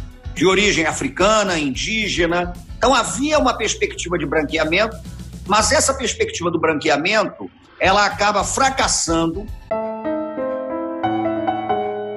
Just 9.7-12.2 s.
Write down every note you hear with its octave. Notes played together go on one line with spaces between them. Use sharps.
A3 E5
D#4
C4
E4
A2 F#5
E5
D#4
F#5
G#3 F#5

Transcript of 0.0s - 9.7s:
de origem africana, indígena. Então havia uma perspectiva de branqueamento, mas essa perspectiva do branqueamento, ela acaba fracassando